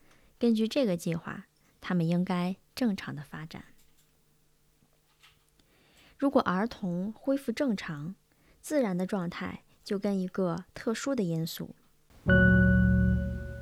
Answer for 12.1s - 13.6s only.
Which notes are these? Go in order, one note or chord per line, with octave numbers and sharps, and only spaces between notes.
G#1 D2 A#2 F#3 C#5 F#6